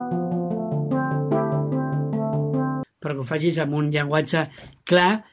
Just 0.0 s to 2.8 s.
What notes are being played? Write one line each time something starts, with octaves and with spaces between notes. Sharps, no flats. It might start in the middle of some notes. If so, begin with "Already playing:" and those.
Already playing: B3
F3
F3
A3
D3
C4
D3
A3 E4 G4
D3
C4
D3
A3
D3
C4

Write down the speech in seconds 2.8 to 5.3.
però que ho facis amb un llenguatge clar